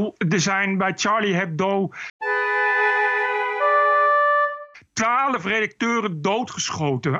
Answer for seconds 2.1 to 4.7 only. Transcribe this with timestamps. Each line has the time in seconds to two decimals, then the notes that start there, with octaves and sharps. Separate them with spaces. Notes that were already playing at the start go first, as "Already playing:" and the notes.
2.22 G#4 B4 G5 A5
3.60 D5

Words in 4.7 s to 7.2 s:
twaalf redacteuren doodgeschoten.